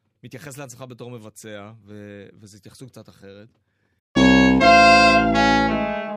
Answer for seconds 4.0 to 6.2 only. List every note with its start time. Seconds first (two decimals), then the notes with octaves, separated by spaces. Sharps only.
4.16 C2 C#5
4.61 A1 C5 F5
5.34 C#4
5.69 G#3 A3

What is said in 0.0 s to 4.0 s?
מתייחס לעצמך בתור מבצע, ו- וזו התייחסות קצת אחרת.